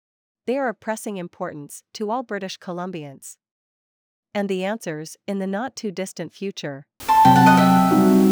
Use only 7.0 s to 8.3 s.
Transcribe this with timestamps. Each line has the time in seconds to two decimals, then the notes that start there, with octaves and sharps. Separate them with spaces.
7.08 A5 C6
7.25 C3 F#3 C4 G5 B5
7.36 F#5 A5
7.46 D#5 F#5
7.57 E5 G5
7.91 G3 C4 D#4 F#4